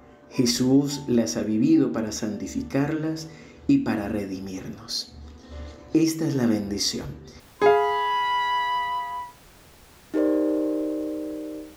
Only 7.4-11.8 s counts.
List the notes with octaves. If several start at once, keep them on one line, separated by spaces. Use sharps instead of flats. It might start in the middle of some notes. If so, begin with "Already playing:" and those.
G#4 F5 B5
D#4 G4 A#4 C5 D5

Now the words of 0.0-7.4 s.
Jesús las ha vivido para santificarlas y para redimirnos. Esta es la bendición.